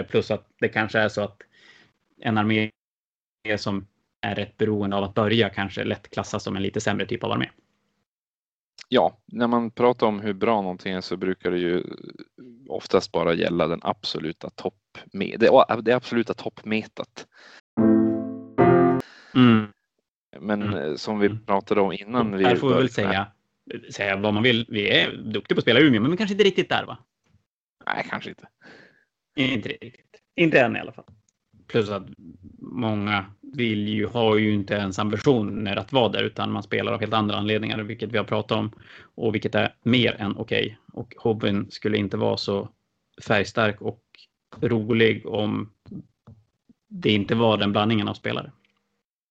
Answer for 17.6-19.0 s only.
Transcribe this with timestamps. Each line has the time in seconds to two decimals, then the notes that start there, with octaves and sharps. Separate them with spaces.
17.77 A2 A3 C4
18.58 C3 F3 C4 F4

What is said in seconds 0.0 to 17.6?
Plus att det kanske är så att en armé som är rätt beroende av att börja kanske lätt klassas som en lite sämre typ av armé. Ja, när man pratar om hur bra någonting är så brukar det ju oftast bara gälla den absoluta topp det, det absoluta toppmetat.